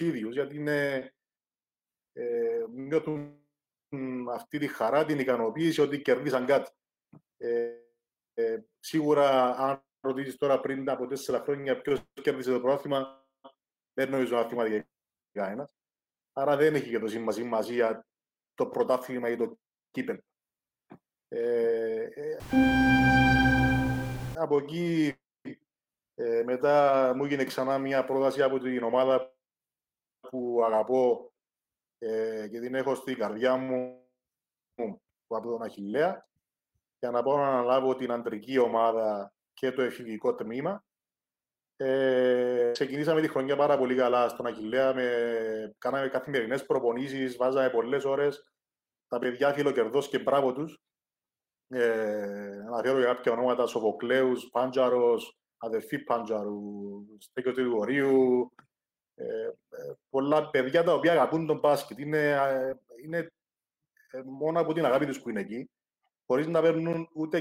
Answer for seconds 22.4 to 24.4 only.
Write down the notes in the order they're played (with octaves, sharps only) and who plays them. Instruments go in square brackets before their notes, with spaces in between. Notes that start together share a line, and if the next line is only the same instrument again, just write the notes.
[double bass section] C2 B2 [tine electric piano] C4 [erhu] G5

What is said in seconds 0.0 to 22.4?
ίδιους, γιατί είναι, ε, νιώθουν αυτή τη χαρά, την ικανοποίηση ότι κερδίσαν κάτι. Ε, ε, σίγουρα, αν ρωτήσεις τώρα πριν από τέσσερα χρόνια ποιος κέρδισε το πρόθυμα, δεν νομίζω να θυμάται κανένας. Άρα δεν έχει και το σημασία το πρωτάθλημα ή το κύπελο. Ε, ε,